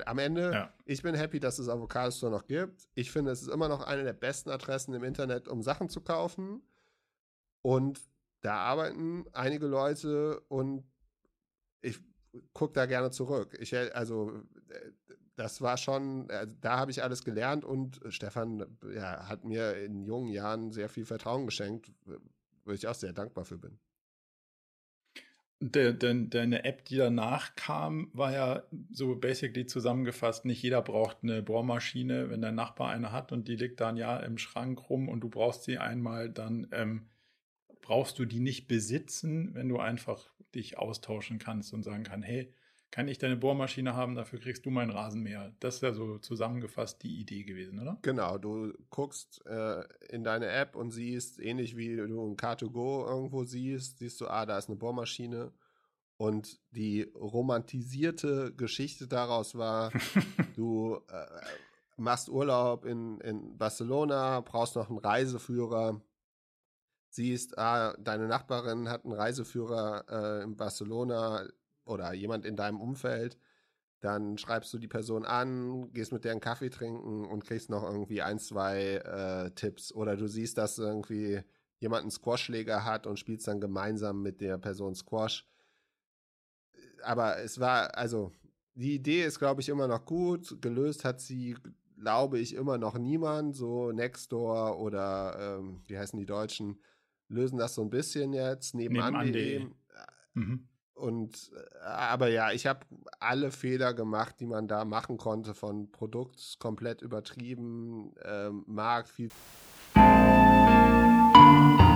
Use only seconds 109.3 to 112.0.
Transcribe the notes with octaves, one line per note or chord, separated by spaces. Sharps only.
A#1 G#3 C4 A5
A#3
D3 A#3 B3 D4 B5
F2 A#2 D#3 F3 A#5